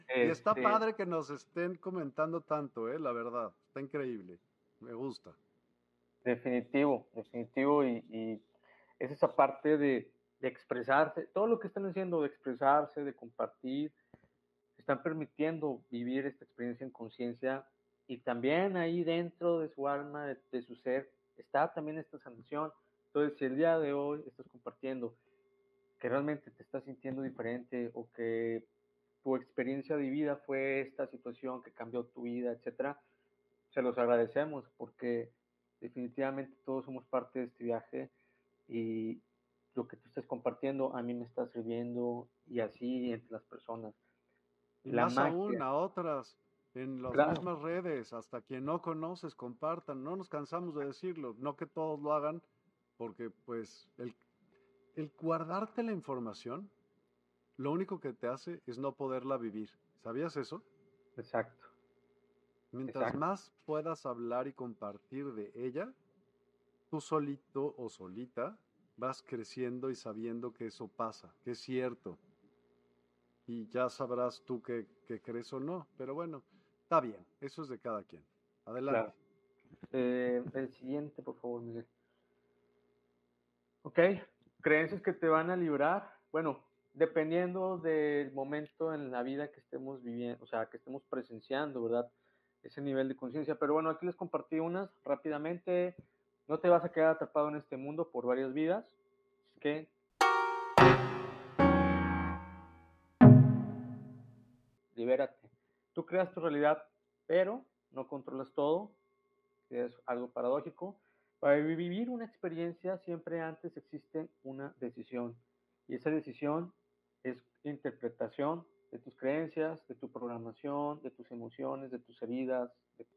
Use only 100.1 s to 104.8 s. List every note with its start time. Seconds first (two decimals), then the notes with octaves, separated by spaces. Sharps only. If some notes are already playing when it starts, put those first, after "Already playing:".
100.21 F#4 G4 A#4
100.78 G#1 C3 C#4 F#4 A#5
101.59 E2 D#3 F#3 C#4
103.21 A#2 C#3 G#3 B3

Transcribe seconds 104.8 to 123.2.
libérate. Tú creas tu realidad, pero no controlas todo, es algo paradójico. Para vivir una experiencia siempre antes existe una decisión y esa decisión es interpretación de tus creencias, de tu programación, de tus emociones, de tus heridas, de